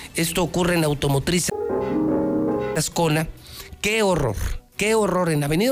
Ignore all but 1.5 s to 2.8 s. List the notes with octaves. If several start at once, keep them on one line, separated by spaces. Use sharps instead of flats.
G#4
A#4
C2 G#4 C5
C3 D#3 A#3
C2 A#4 C#5
C3 D#3 A#3
C2 G#4 C5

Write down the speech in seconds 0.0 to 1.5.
Esto ocurre en Automotriz